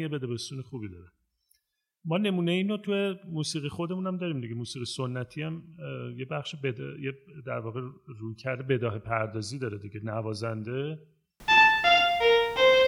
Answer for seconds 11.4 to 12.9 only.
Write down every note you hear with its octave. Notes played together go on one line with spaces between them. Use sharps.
A5
F5
A#4
C5